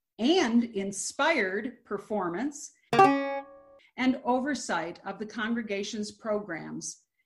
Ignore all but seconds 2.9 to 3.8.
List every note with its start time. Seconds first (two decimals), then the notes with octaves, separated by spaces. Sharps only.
2.93 A#3
2.99 G4
3.04 C#4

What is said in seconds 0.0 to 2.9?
and inspired performance